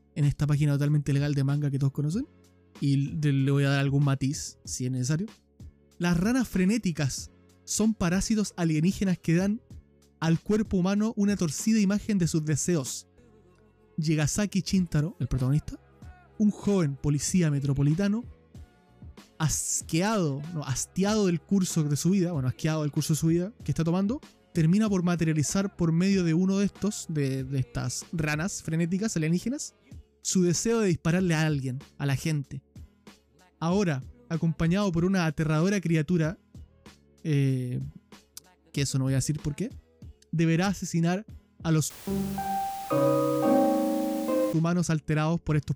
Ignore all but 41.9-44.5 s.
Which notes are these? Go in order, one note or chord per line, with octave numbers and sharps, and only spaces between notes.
D2 G3
G5
C#3 D#4 B4 C#5 D#6
G#3 A#3 C4 D#4 C#5 G5
D#4 C5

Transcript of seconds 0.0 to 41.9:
en esta página totalmente legal de manga que todos conocen. Y le voy a dar algún matiz, si es necesario. Las ranas frenéticas son parásitos alienígenas que dan al cuerpo humano una torcida imagen de sus deseos. Yigasaki Chintaro, el protagonista, un joven policía metropolitano, asqueado, no, hastiado del curso de su vida, bueno, asqueado del curso de su vida que está tomando, termina por materializar por medio de uno de estos, de, estas ranas frenéticas alienígenas, su deseo de dispararle a alguien, a la gente. Ahora, acompañado por una aterradora criatura, eh, que eso no voy a decir por qué, deberá asesinar a los